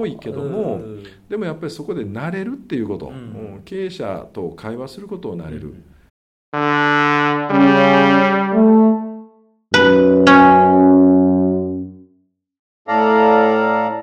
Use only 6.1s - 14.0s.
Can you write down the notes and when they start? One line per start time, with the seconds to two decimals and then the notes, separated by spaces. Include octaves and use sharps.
6.54 D3
7.51 C#3 G3 C#4
8.53 A3
9.74 F#2 B4
10.27 C#4
12.88 A2 A4 D5 F5 A#5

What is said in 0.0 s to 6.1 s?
多いけどもうん。でもやっぱりそこで慣れるっていうこと、うん。うん経営者と会話することを慣れる、